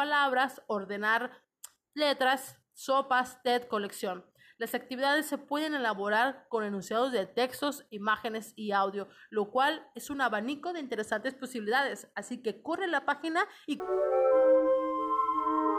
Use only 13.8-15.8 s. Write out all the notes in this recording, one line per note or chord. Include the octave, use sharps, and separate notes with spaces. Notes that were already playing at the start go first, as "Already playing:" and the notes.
Already playing: F#4 A4
D5
C5
G5
D#4 C6
D#4 C6
A4
D#4
G#4